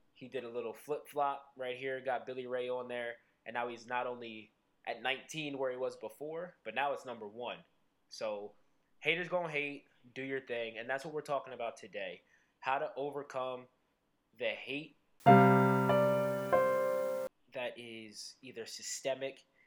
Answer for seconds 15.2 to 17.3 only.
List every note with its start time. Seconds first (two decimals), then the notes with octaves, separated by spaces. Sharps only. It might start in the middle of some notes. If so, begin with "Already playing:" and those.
15.26 C3 G3 F5
15.89 D5
16.53 C5